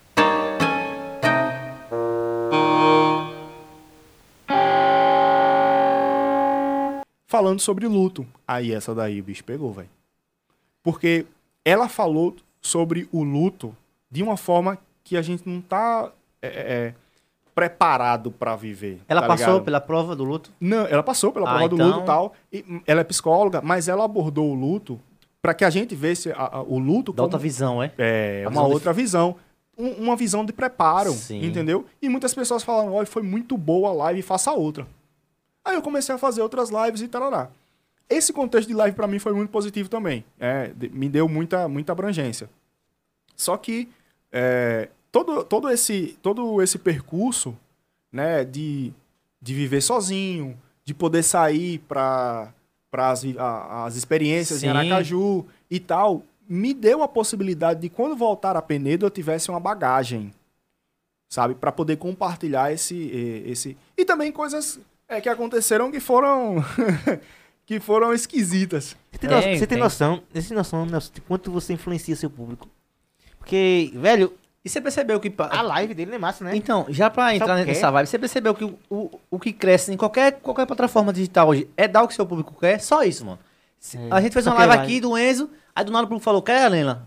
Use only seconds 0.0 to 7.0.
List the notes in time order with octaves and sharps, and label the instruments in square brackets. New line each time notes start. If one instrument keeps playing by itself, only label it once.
[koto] G3 A#3 D#4 C#5 A5
C#4 A4 G#5
C3 A3 D#4 D#5 G5
[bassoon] A#2
[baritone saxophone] D#3
[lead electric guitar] C#4 G4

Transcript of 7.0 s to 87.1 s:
falando sobre luto. Aí essa daí o bicho pegou, velho. Porque ela falou sobre o luto de uma forma que a gente não tá é, é, preparado pra viver. Ela tá passou ligado? pela prova do luto? Não, ela passou pela Ah, prova do então- luto e tal. E, hum, ela é psicóloga, mas ela abordou o luto para que a gente vesse a- a- o luto Da como outra visão, é? é, A uma visão de- outra visão. Um- uma visão de preparo, Sim. entendeu? E muitas pessoas falaram, olha, foi muito boa a live, faça outra. Aí eu comecei a fazer outras lives e tarará. Esse contexto de live para mim foi muito positivo também. É, de- me deu muita, muita abrangência. Só que é, todo, todo, esse, todo esse percurso né, de, de viver sozinho, de poder sair para as, vi- a- as experiências Sim. em Aracaju e tal, me deu a possibilidade de quando voltar a Penedo eu tivesse uma bagagem, sabe, para poder compartilhar esse, esse e também coisas é, que aconteceram que foram que foram esquisitas. Você tem, no- você tem tem. noção, você tem noção, Nelson, de quanto você influencia seu público? Porque, velho, E você percebeu que... a live dele é massa, né? Então, já pra entrar nessa vibe, você percebeu que o, o, o que cresce em qualquer, qualquer plataforma digital hoje é dar o que seu público quer? Só isso, mano. Se- É, A gente fez só uma live vai. aqui do Enzo, aí do nada o público falou, quer a Helena?